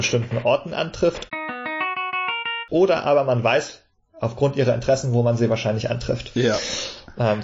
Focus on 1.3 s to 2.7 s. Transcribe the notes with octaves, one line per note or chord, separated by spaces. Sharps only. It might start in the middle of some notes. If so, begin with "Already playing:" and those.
D#4
B3
D#4
F#4
F#4
F#4
A#4
A#4